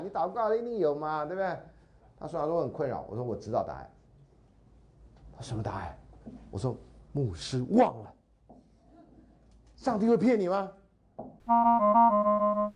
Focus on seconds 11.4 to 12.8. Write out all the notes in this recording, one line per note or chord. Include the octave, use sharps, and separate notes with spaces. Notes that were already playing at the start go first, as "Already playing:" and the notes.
A#3
A#3
G#3
A#3
G#3
G#3
G#3
G#3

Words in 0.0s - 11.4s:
你祷告的一定有嘛，对不对？他说：“他说我很困扰。”我说：“我知道答案。”什么答案？我说牧师忘了。上帝会骗你吗？